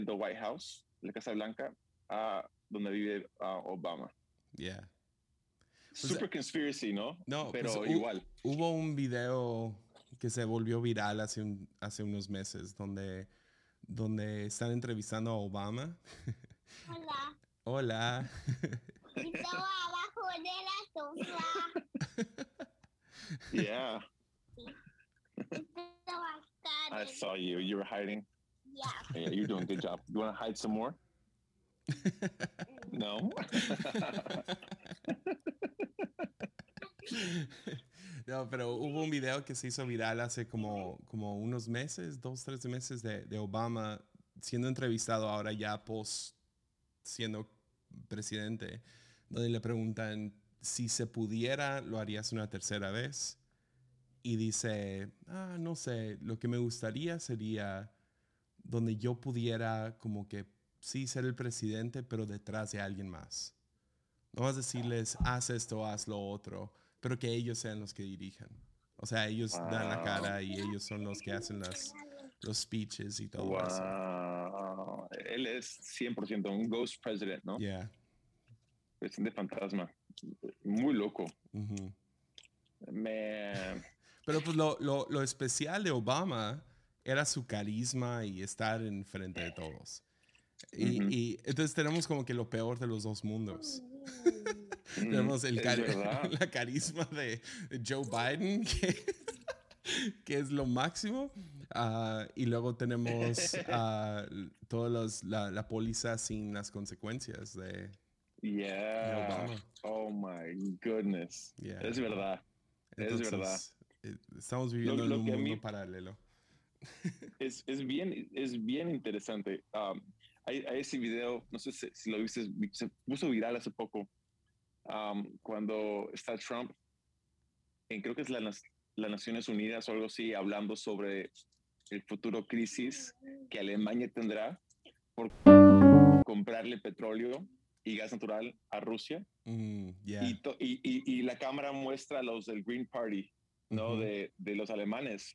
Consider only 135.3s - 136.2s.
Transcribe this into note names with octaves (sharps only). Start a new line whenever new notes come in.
G2 D4
G2
C#4
D3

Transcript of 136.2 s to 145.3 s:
comprarle petróleo y gas natural a Rusia. Mm, yeah. Y, to- y, y- y la cámara muestra a los del Green Party, ¿no? De, de los alemanes,